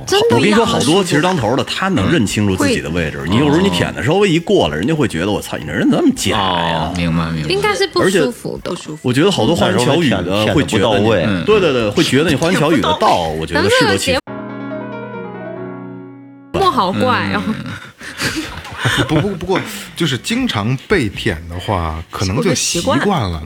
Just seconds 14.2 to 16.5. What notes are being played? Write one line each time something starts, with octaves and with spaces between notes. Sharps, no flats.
B2 G#3 C#4
D#4
C#4
C#4
B2 G#3 D#4
B4
A#4
B4
B2 F#3 A#4
G#4
F#4
D#4
E4
B2 F#3 C#4